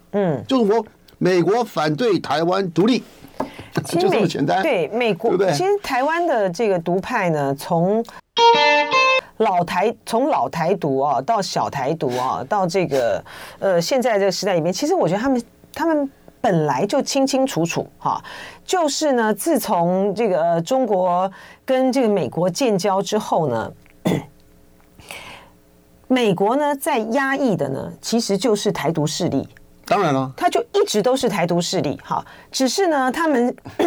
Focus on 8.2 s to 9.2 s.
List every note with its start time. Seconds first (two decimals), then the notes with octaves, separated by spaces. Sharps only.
8.39 A#4
8.55 D4
8.93 C5